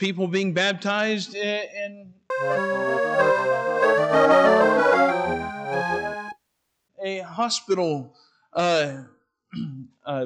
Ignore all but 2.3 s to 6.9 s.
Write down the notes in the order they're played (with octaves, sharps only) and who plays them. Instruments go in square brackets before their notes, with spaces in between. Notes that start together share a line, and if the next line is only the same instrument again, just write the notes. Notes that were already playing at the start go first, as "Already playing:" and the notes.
Already playing: [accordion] C5
C#3
D5
G3 C#5
C3
A#3
D#3
G3 C5
C3
A#3
D#3
A3 C#5
D#3 D5
C#4 D#5
F#3 D#5
A3 D5
D#3 C5
C#4 B4
F#3 F5
F3 G5
E2
G#3
C#3
F3 G#5
E2
G#3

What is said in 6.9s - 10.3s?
a hospital uh, uh,